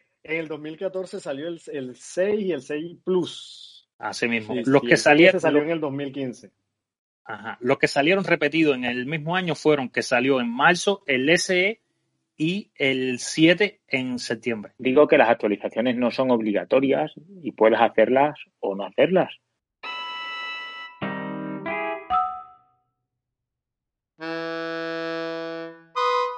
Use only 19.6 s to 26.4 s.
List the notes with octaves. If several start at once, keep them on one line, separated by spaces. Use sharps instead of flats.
B5 E6
D#3 G3 C4 D#4
E4 G4 G#4
F#5 D#6 E6
E3
B4 C6 D#6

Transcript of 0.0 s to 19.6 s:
En el 2014 salió el, el 6 y el 6 Plus. Así mismo. los que salieron. salió en el 2015. Ajá. Los que salieron repetidos en el mismo año fueron que salió en marzo el SE y el 7 en septiembre. Digo que las actualizaciones no son obligatorias y puedes hacerlas o no hacerlas.